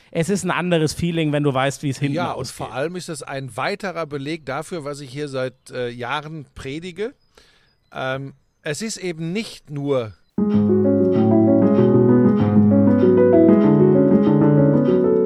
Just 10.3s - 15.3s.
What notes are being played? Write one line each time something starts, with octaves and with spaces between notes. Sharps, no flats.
G#3
G#2
F#4
C#4
F#3
A2
E4
C#4
G#3
B2
B2
B3
G#3
G#2
G#2
C#4
B3
F#3
B4
E4
G#3
D3
F#4
C#4
G#3
D3
D3
C#4
B3
F#3
A4